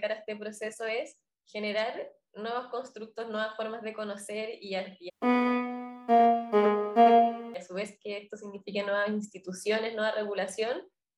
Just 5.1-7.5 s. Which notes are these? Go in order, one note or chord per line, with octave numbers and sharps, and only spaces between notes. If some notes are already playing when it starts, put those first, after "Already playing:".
B3
A#3
G#3
A#3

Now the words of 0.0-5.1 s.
cara a este proceso es generar nuevos constructos, nuevas formas de conocer y a, y